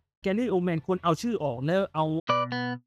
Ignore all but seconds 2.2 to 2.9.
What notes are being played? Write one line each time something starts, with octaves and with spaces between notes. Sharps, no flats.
B2 B4 D5
B3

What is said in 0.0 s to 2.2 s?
แกลลี่โอแมนควรเอาชื่อออกแล้วเอา